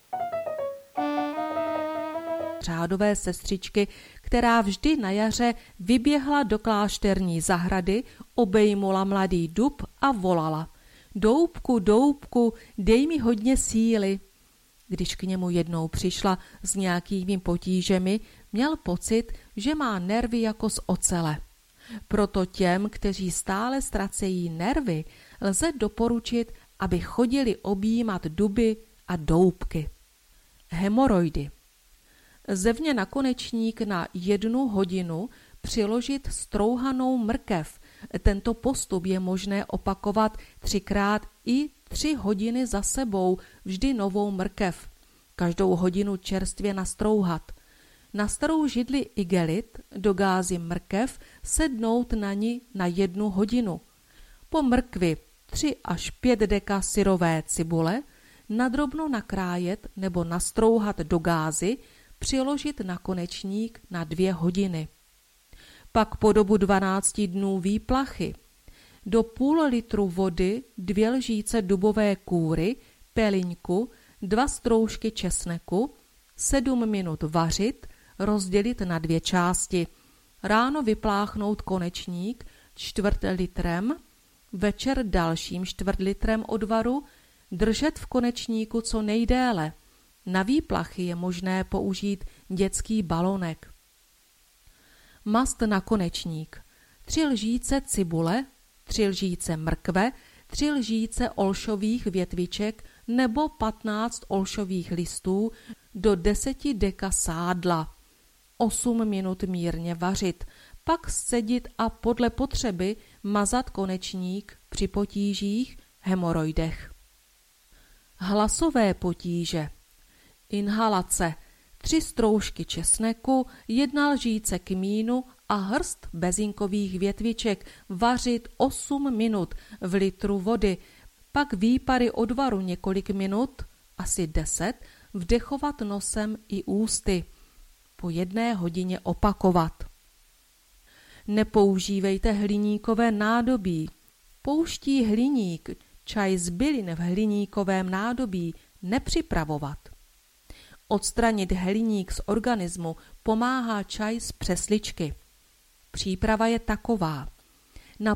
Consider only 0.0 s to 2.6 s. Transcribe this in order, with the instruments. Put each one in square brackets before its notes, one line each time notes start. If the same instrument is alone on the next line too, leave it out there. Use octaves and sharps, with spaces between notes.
[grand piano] F#5
F5
E5
D#5
C#5
[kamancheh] D4 [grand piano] F#5
[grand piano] F#5
[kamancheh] D#4 [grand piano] F5
[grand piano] D#5
E5
E5
D#5
E5
[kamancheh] E4 [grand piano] E5
[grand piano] E5
D#5